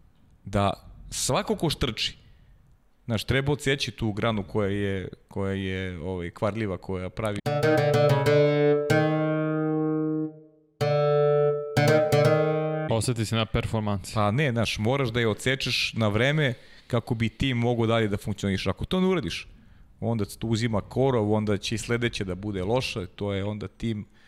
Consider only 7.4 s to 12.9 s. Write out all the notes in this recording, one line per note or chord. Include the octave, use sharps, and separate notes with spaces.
D3
D#3
D3
D3
C#3
D3
D#3
D3
D3
D#3
D3
D#3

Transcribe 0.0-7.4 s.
da svako ko štrči, Znaš, treba odsjeći tu granu koja je, koja je ovaj, kvarljiva, koja pravi...